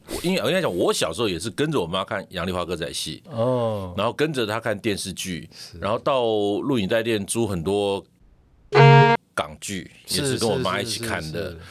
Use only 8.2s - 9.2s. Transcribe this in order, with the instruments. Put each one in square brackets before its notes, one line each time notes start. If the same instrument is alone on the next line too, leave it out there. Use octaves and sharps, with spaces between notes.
[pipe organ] C#3 [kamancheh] A#3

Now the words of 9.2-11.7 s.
港剧，也是跟我妈一起看的。